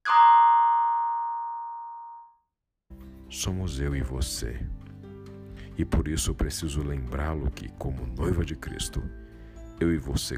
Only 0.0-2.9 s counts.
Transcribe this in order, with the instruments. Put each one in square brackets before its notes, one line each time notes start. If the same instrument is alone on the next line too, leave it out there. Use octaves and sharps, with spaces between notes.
[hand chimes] A#5 C6 D6 D#6 F#6 G#6